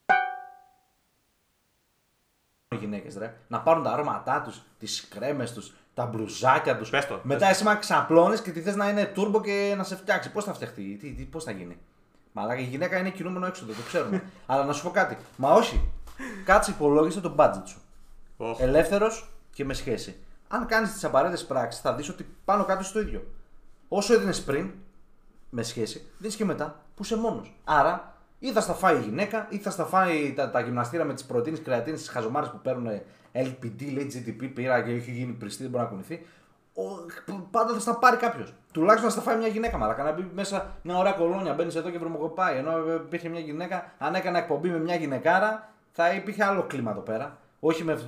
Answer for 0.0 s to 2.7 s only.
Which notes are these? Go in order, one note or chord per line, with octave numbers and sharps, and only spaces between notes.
F#5 G5